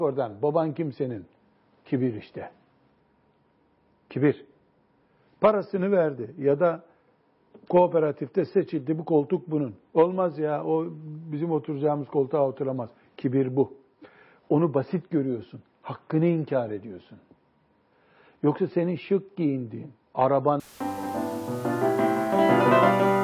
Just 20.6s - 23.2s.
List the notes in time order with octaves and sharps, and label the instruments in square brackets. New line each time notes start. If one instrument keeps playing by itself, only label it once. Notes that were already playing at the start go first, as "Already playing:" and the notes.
[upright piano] G2 C4
G2
C4
A2 B3 D4
A2
B2
B2 D4 F4
A2 E4 G4
A2 C4 E4
A2
G3
E4
B2 D4 F4
B4 D5
B2
C5 E5
G3 D5 F5
G3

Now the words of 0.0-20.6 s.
oradan. Baban kim senin? Kibir işte. Kibir. Parasını verdi ya da kooperatifte seçildi bu koltuk bunun. Olmaz ya o bizim oturacağımız koltuğa oturamaz. Kibir bu. Onu basit görüyorsun. Hakkını inkar ediyorsun. Yoksa senin şık giyindiğin, araban